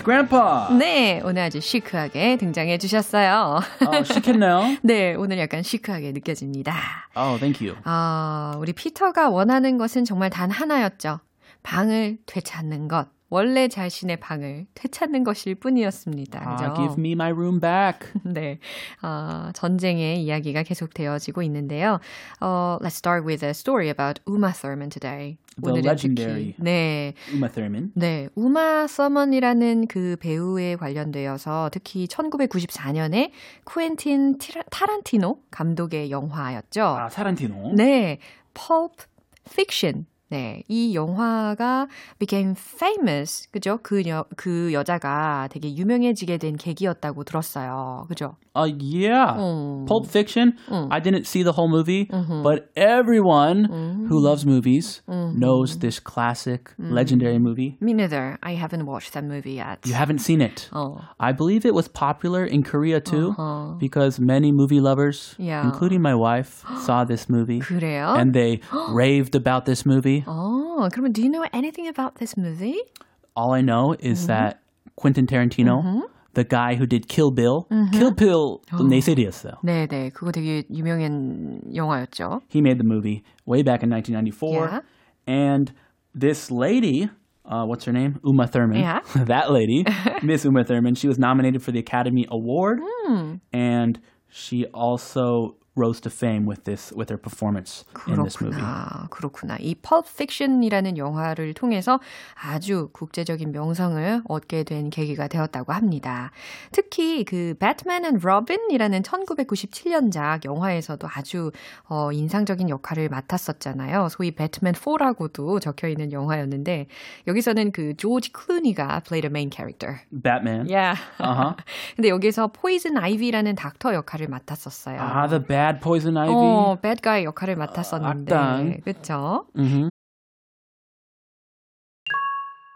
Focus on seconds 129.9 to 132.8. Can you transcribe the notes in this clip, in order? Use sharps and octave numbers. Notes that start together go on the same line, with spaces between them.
C#6 G#6 F7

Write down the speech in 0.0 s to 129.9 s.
Grandpa. 네, 오늘 아주 시크하게 등장해 주셨어요. 어, 시켰나요? 네, 오늘 약간 시크하게 느껴집니다. Oh, thank you. 아, 우리 피터가 원하는 것은 정말 단 하나였죠. 방을 되찾는 것. 원래 자신의 방을 되찾는 것일 뿐이었습니다. 그죠? Ah, give me my room back. 네. 어, 전쟁의 이야기가 계속되어지고 있는데요. 어, let's start with a story about Uma Thurman today. The legendary. 특히, 네. Uma Thurman. 네, 우마 서먼이라는 그 배우에 관련되어서 특히 1994년에 쿠엔틴 티라, 타란티노 감독의 영화였죠. 아, 타란티노. 네, Pulp Fiction. 네, 이 영화가 became famous. 그죠? 그, 여, 그 여자가 되게 유명해지게 된 계기였다고 들었어요. 그죠? Uh, yeah. 음. Pulp Fiction. 음. I didn't see the whole movie, Mm-hmm. but everyone who loves movies knows this classic, Mm. legendary movie. Me neither. I haven't watched that movie yet. You haven't seen it. 어. I believe it was popular in Korea too, Uh-huh. because many movie lovers, Yeah. including my wife, saw this movie. 그래요? And they raved about this movie. 어, 그러면 do you know anything about this movie? All I know Mm-hmm. is that Quentin Tarantino, the guy who did Kill Bill, Kill Bill, Oh. 내 세대였어요. 네, 네. 그거 되게 유명한 영화였죠. He made the movie way back in 1994. Yeah. And this lady, uh, what's her name? Uma Thurman. Yeah. that lady, Miss Uma Thurman, she was nominated for the Academy Award. Hmm. And she also rose to fame with this with her performance in this movie. 그렇구나. 그렇구나. 이 펄프 픽션이라는 영화를 통해서 아주 국제적인 명성을 얻게 된 계기가 되었다고 합니다. 특히 그 배트맨 앤 로빈이라는 1997년작 영화에서도 아주 어, 인상적인 역할을 맡았었잖아요. 소위 배트맨 4라고도 적혀 있는 영화였는데 여기서는 그 조지 클루니가 played a main character. Batman. Yeah. Uh-huh. 근데 여기서 포이즌 아이비라는 닥터 역할을 맡았었어요. Ah, the bad poison ivy. 어, bad guy 역할을 맡았었는데. 악당. 그쵸? Mhm.